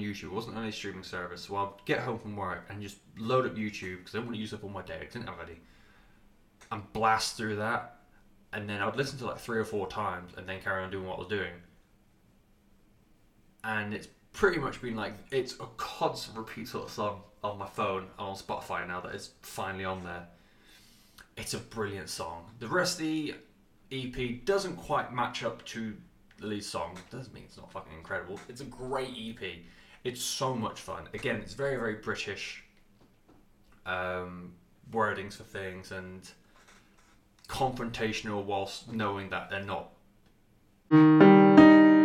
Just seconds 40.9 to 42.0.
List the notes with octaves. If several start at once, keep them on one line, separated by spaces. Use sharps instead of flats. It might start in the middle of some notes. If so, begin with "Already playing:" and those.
Already playing: D#3
G3
D#4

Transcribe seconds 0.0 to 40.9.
YouTube. It wasn't on any streaming service. So I'd get home from work and just load up YouTube because I didn't want to use up all my data. I didn't have any, and blast through that, and then I would listen to like three or four times and then carry on doing what I was doing. And it's pretty much been like it's a constant repeat sort of song on my phone and on Spotify now that it's finally on there. It's a brilliant song. The rest of the EP doesn't quite match up to the lead song. Doesn't mean it's not fucking incredible. It's a great EP. It's so much fun. Again, it's very very British. Um, wordings for things and confrontational whilst knowing that they're not